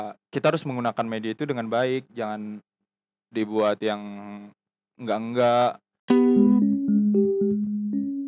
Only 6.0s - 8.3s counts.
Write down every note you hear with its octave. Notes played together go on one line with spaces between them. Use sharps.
B3 G4
G#3
C#4
G#3
G4
G#3
G#3
C#4